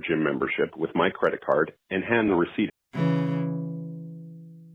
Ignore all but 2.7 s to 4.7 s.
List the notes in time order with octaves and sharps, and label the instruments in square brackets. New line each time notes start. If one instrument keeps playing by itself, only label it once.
[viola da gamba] C#3 E3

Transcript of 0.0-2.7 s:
gym membership with my credit card and hand the receipt